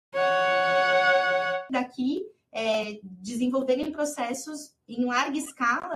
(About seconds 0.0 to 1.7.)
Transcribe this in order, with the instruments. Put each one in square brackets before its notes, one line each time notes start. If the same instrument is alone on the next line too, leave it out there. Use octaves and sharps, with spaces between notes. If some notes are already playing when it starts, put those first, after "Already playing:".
[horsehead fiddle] C#5 F#5